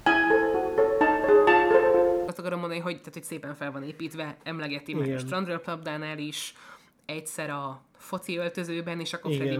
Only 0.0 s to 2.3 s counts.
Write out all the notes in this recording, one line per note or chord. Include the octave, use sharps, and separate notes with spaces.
E4 G#5
A4 C5
F#4
A4 C#5
D#4 A5
G#4 C#5
F4 A5
A4 C5
F4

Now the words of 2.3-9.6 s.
azt akarom mondani, hogy, tehát, hogy szépen fel van építve, emlegeti Igen. a Strandről Plabdánál is, egyszer a foci öltözőben, és akkor Freddy Igen,